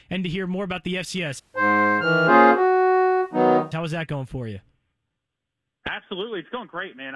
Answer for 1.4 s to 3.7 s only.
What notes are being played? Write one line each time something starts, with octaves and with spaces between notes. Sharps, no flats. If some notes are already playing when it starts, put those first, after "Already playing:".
G#2 C5
D#3 E3 F6
A#3 C#4 F4 G#4 C5
F#4
D#3 F#3 B3 D#4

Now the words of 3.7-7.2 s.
How is that going for you? Absolutely, it's going great, man.